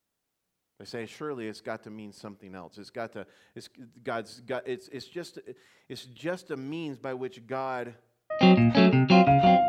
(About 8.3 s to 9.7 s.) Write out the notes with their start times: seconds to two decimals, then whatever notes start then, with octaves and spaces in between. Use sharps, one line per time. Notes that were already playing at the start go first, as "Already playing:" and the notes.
Already playing: D#5
8.41 F#3 C4
8.57 A#2
8.75 F#3 A3 C#4
8.93 C3
9.10 F#3 C4 F4
9.27 C#3 F5
9.43 F#3 C4 F5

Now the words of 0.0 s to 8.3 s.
They say, surely it's got to mean something else. It's got to, it's, God's got, it's, it's, just, it's just a means by which God